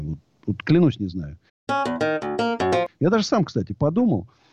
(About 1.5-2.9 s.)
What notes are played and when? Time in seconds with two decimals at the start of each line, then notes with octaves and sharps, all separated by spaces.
1.69 C#4
1.85 E2
2.01 D#3
2.22 D2
2.39 A#3
2.60 F#2
2.72 F3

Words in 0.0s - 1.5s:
Вот, вот клянусь, не знаю.